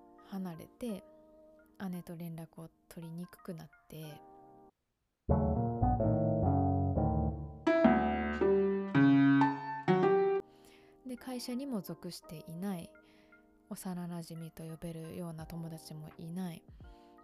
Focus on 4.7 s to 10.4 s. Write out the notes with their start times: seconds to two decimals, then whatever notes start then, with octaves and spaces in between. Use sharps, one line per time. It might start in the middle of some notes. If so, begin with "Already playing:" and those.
5.29 D#2 C#3 F#3 A3
5.56 A#2
5.81 A#1 G2 B3
6.00 A2 D#3
6.43 F#2 C#3
6.95 D2 A2 D#3
7.67 E4
7.84 D2
8.41 G3
8.95 C#3
9.41 A5
9.88 F#3
10.03 G4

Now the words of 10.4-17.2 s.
で会社にも属していない幼なじみと呼べるような友達もいない